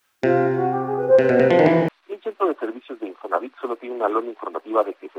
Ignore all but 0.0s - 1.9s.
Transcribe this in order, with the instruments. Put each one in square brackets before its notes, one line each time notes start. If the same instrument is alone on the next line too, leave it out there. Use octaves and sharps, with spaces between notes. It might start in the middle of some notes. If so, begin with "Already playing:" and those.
[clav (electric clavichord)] C3 [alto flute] F4
[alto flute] F#4
G4
G#4
B4
C5
[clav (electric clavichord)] C3 [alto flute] B4
[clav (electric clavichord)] B2
[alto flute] B4
[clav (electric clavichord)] C3
F3
D#3
E3